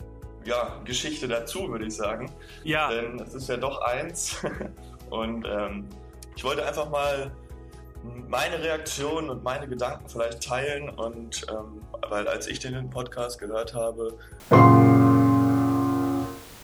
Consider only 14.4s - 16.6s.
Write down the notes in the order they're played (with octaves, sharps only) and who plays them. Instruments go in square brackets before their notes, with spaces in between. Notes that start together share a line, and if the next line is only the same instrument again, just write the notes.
[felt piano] F#2 A#2 C#3 C6